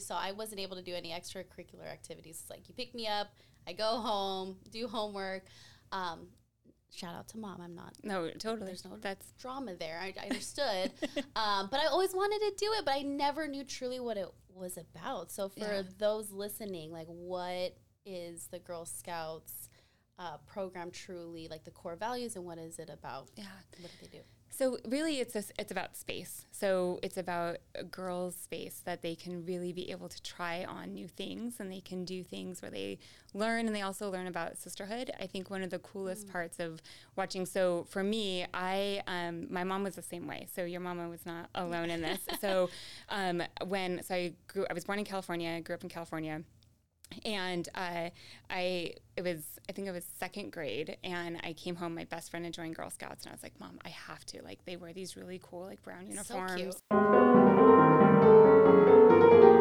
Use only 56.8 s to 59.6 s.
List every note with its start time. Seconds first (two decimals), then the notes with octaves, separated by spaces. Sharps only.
56.91 G#3 G4
57.12 B3 F#4
57.34 G3 G4
57.46 A#4
57.57 C4 A4
57.68 A#4
57.78 D#3 A#4
58.00 G3 A#4
58.22 G#3 A4
58.45 C#4
58.65 F#3 G#4
58.87 B3 A4
59.09 F3 A#4
59.21 A#4
59.31 A#3 G#4
59.42 G4